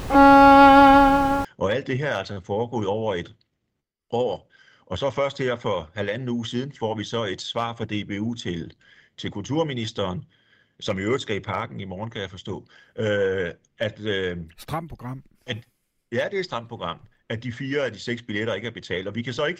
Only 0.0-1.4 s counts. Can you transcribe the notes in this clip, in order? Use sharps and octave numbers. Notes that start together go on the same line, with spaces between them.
C#4